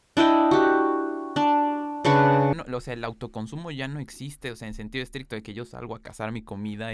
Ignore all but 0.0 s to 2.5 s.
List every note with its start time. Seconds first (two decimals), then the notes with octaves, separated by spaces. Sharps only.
0.17 D4 E4 D#5 G5
0.51 F#4 G4
1.36 D4
2.05 C#3 D4 B4 C#6